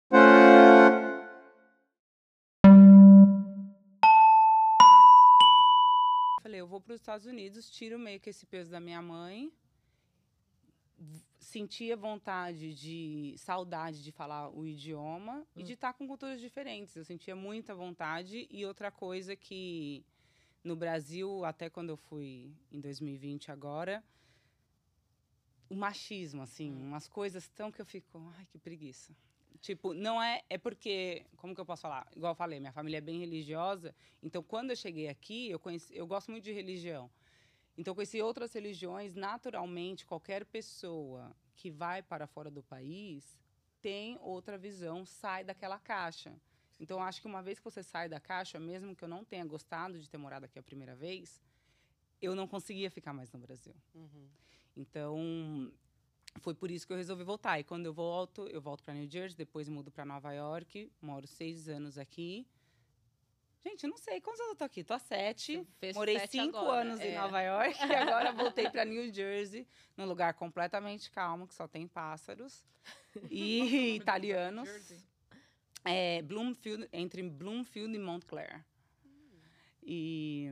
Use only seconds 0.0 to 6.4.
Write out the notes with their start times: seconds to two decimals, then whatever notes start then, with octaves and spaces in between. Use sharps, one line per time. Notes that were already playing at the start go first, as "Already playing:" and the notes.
0.13 A3 C#4 F4 C5 F#5
2.64 G3
4.03 A5
4.80 B5
5.41 F#7